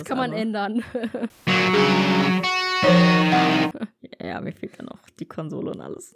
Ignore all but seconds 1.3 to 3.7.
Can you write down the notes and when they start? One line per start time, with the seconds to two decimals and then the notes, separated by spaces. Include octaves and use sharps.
1.48 D2 A#2 F#3
1.73 G2 C#3 G#4
2.44 F#4
2.84 F3 D#4 A#4 C5 C#5
3.32 C2 F#5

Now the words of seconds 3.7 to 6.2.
Ja, mir fehlt dann noch die Konsole und alles.